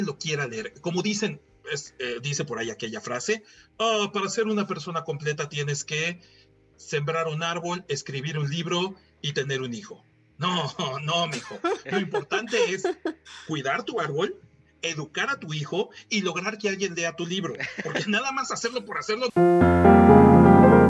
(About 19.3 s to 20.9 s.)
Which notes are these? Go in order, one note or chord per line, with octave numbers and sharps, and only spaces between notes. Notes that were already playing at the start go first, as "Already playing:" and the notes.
F3 F4
F2 F4
G3 A#3 G4
C#3 G#3 G#4
F3
G3 G4
F2
C5
A#4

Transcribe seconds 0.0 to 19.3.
lo quiera leer. Como dicen, eh, dice por ahí aquella frase, oh, para ser una persona completa tienes que sembrar un árbol, escribir un libro y tener un hijo. No, no, mijo. Lo importante es cuidar tu árbol, educar a tu hijo y lograr que alguien lea tu libro. Porque nada más hacerlo por hacerlo